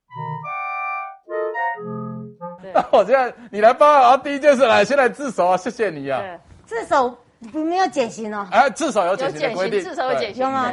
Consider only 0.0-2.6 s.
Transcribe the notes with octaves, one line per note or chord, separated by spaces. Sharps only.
B2 D3 D#3 A#5 B5
D5 E5 F#5 G5 D6
F4 F#4 A4 A#4 D#5
C5 C#5 F5 F#5 A#5
C3 F3 A3 G#4
F3